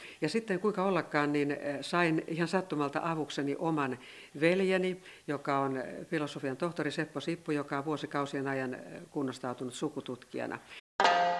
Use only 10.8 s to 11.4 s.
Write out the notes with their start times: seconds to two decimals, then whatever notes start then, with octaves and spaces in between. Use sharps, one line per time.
11.00 G3
11.04 F3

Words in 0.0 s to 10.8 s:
Ja sitten kuinka ollakaan, niin eh, sain ihan sattumalta avukseni oman veljeni, joka on eh, filosofian tohtori Seppo Sippu, joka on vuosikausien ajan eh, kunnostautunut sukututkijana.